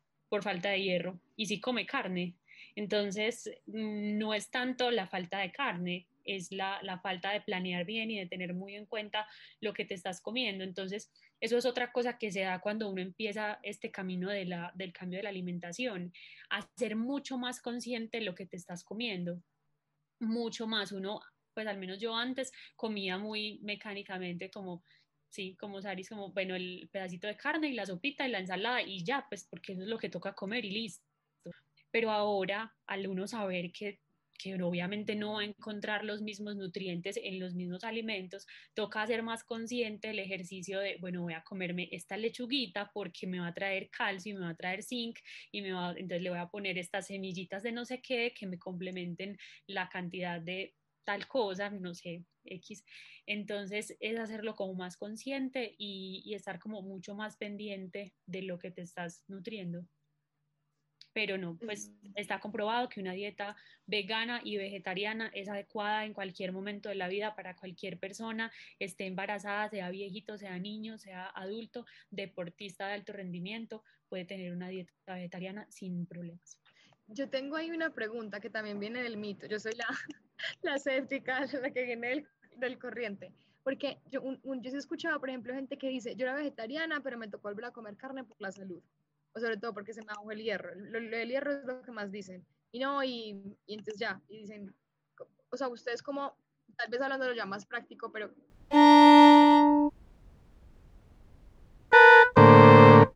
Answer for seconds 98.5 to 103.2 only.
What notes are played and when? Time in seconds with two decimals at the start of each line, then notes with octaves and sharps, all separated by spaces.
98.72 D4 A#5
101.93 A#4 B4 A5
102.37 A2 D3 A#3 C5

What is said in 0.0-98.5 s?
por falta de hierro y sí come carne. Entonces, mm, no es tanto la falta de carne, es la, falta de planear bien y de tener muy en cuenta lo que te estás comiendo. Entonces, eso es otra cosa que se da cuando uno empieza este camino de la, del cambio de la alimentación, a ser mucho más consciente lo que te estás comiendo, mucho más. Uno, pues al menos yo antes comía muy mecánicamente como sí, como Saris, como, bueno, el pedacito de carne y la sopita y la ensalada y ya, pues porque eso es lo que toca comer y listo. Pero ahora, al uno saber que obviamente no va a encontrar los mismos nutrientes en los mismos alimentos, toca ser más consciente del ejercicio de, bueno, voy a comerme esta lechuguita porque me va a traer calcio y me va a traer zinc y me va, entonces le voy a poner estas semillitas de no sé qué que me complementen la cantidad de tal cosa, no sé, X. Entonces es hacerlo como más consciente y estar como mucho más pendiente de lo que te estás nutriendo pero no, pues está comprobado que una dieta vegana y vegetariana es adecuada en cualquier momento de la vida para cualquier persona, esté embarazada, sea viejito, sea niño, sea adulto, deportista de alto rendimiento, puede tener una dieta vegetariana sin problemas. Yo tengo ahí una pregunta que también viene del mito. Yo soy la, la la que viene del, del corriente. Porque yo, yo he escuchado, por ejemplo, gente que dice, yo era vegetariana, pero me tocó volver a comer carne por la salud o sobre todo porque se me bajó el hierro. Lo, del hierro es lo que más dicen. Y no, y, y, entonces ya, y dicen, o sea, ustedes como, tal vez hablando de lo ya más práctico, pero